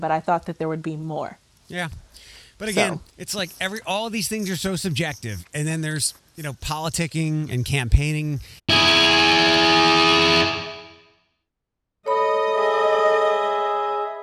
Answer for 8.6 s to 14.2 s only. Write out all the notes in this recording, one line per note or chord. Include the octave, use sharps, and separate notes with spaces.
E4 G#4
A4 C#5 D#5 B5
G#4 E5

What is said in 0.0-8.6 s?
but I thought that there would be more. Yeah. But again, So- it's like every all of these things are so subjective, and then there's you know politicking and campaigning